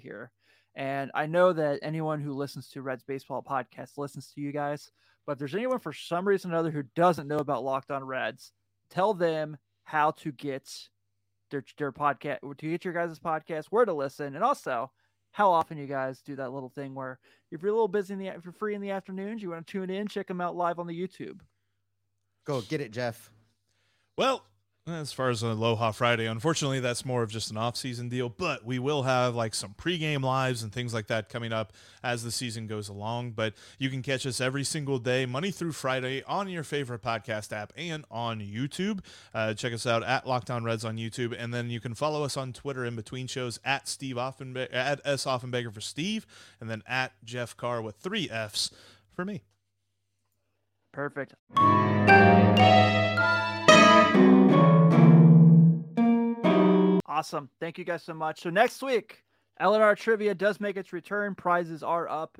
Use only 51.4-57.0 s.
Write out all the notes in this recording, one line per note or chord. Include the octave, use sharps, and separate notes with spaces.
G#2 B2 D3 E4 C#6
F#2 F#3 A#3 G4 G5 G6
D#5 E5 F#5 F7
E4 A5 F6
G2 A3 E4 D#5 B5
G3 B3 C4 F#4
D3 E3 D4 C#5
D3 E3 A#3 E4
A#3
F#3 D#4 E4 F#4 G4